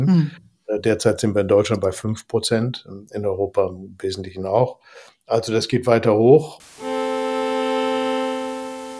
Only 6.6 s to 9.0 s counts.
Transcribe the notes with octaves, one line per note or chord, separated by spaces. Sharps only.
C4 A4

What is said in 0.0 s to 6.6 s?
Mhm. Derzeit sind wir in Deutschland bei fünf Prozent, in Europa im Wesentlichen auch. Also das geht weiter hoch.